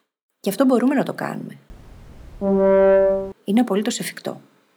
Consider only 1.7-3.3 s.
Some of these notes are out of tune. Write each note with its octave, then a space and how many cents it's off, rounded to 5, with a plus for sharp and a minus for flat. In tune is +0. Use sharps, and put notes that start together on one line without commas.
G3 -20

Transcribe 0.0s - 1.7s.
Και αυτό μπορούμε να το κάνουμε.